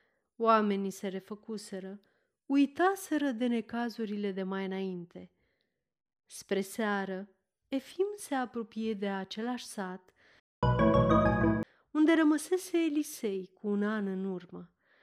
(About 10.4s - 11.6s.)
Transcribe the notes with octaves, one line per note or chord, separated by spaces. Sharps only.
B1 B4
A2 E3 C#5
B1 C#5
A2 E3 D#5
B1 G#5
A2 E3